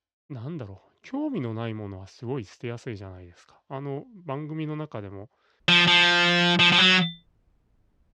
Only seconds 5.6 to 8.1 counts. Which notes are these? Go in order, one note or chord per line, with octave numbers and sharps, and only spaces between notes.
F3
F3
F3
F3
F#3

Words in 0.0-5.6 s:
なんだろう、興味のないものはすごい捨てやすいじゃないですか。あの、番組の中でも、